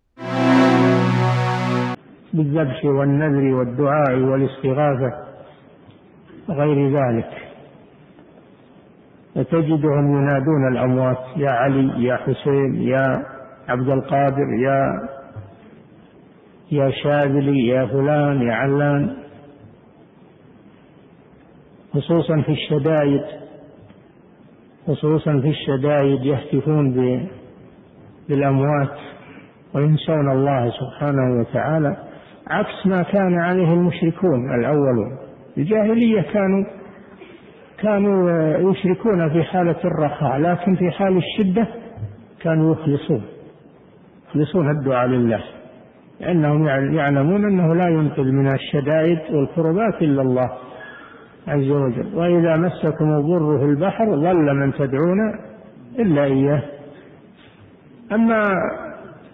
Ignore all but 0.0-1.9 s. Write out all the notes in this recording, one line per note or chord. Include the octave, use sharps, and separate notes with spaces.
B2 F#3 C4 E4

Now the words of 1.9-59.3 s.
بالذبح والنذر والدعاء والاستغاثة وغير ذلك. فتجدهم ينادون الأموات يا علي يا حسين يا عبد القادر يا يا شاذلي يا فلان يا علان. خصوصا في الشدائد خصوصا في الشدائد يهتفون بالأموات وينسون الله سبحانه وتعالى. عكس ما كان عليه المشركون الأولون. الجاهلية كانوا كانوا يشركون في حالة الرخاء لكن في حال الشدة كانوا يخلصون. يخلصون الدعاء لله. لأنهم يعلمون أنه لا ينقذ من الشدائد والكربات إلا الله عز وجل. وإذا مسكم الضر في البحر ضل من تدعون إلا إياه. أما